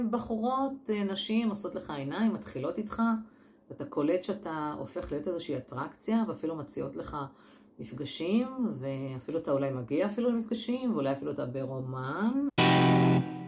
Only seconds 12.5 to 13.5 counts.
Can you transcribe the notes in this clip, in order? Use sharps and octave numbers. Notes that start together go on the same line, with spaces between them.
C3 F3 D#4 F#4 G4 B4